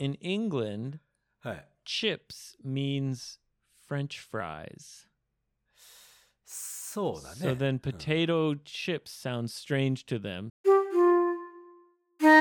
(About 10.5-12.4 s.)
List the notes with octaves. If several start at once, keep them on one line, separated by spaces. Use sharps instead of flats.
G4
F4
D#4